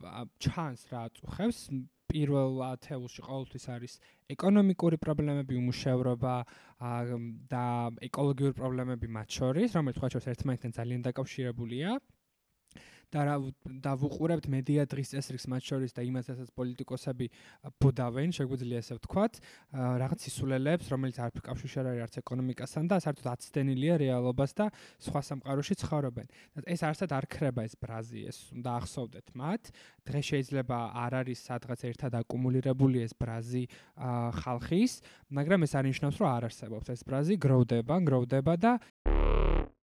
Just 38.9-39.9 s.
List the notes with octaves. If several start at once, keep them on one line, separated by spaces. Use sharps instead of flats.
D1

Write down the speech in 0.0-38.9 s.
ჩანს რა აწუხებს, პირველ ათეულში ყოველთვის არის ეკონომიკური პრობლემები, უმუშევრობა და ეკოლოგიური პრობლემები მათ შორის, რომელიც ხო შეიძლება ერთმანეთთან ძალიან დაკავშირებულია. და რა და ვუყურებთ მედია დღის წესრიგს მათ შორის და იმასაც პოლიტიკოსები ბუდავენ, შეგვიძლია ესე ვთქვათ, რაღაც ისულელებს, რომელიც არ ფიქავში შეარი არც ეკონომიკასთან და საერთოდ აცდენილია რეალობას და სხვა სამყაროში ცხოვრობენ. ეს არსად არ ხრება ეს ბრაზი, ეს უნდა ახსოვდეთ მათ. დღეს შეიძლება არ არის სადღაც ერთად აკუმულირებული ეს ბრაზი ხალხის, მაგრამ ეს არნიშნავს, რომ არ არსებობს ეს ბრაზი, გროვდება, გროვდება და